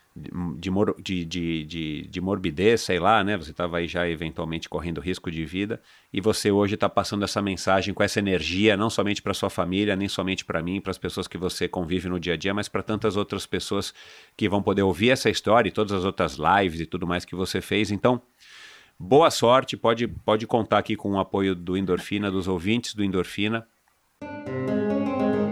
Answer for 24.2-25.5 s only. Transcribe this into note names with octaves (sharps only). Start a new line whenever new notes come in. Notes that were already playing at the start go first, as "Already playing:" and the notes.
D4
C3
G#3
C#4
C4
G#3
D#3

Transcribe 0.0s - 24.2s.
de, mor de, de, de, de, morbidez, sei lá, né? Você estava aí já eventualmente correndo risco de vida e você hoje está passando essa mensagem com essa energia, não somente para sua família, nem somente para mim, para as pessoas que você convive no dia a dia, mas para tantas outras pessoas que vão poder ouvir essa história e todas as outras lives e tudo mais que você fez. Então, boa sorte, pode, pode contar aqui com o apoio do Endorfina, dos ouvintes do Endorfina,